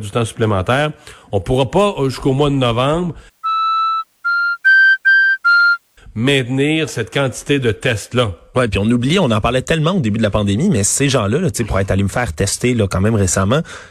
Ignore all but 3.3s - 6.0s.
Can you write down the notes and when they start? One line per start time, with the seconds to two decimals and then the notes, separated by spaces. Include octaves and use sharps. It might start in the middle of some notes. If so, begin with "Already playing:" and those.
3.44 E6
4.25 F6
4.65 G6
5.05 G6
5.45 F6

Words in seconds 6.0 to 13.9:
maintenir cette quantité de tests-là. Ouais, puis on oublie, on en parlait tellement au début de la pandémie, mais ces gens-là, là, pour être allés me faire tester là, quand même récemment,